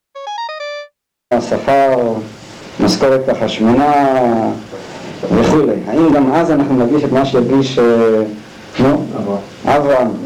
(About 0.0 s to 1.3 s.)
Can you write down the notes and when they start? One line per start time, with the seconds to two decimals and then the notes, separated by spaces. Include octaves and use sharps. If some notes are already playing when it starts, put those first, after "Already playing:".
0.15 C#5
0.26 G#5
0.37 A#5
0.49 D#5
0.60 D5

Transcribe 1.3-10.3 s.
שכר, משכורת ככה שמונה וכולי. האם גם אז אנחנו נגיש את מה שיגיש, אה, נו, אברהם,